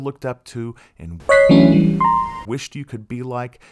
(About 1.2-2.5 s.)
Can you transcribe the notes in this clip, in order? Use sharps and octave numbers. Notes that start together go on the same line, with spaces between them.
C#5 D#5 F#6 B6 C7
E3 F#3 A3 C#4 D4 E4
E3 G3
A#5 C6